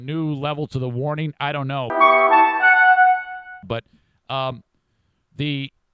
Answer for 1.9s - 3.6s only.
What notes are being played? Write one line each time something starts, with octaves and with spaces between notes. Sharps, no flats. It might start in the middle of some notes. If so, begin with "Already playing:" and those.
Already playing: B3 E4 G4
C#6
A5
F#5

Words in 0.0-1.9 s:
new level to the warning, I don't know.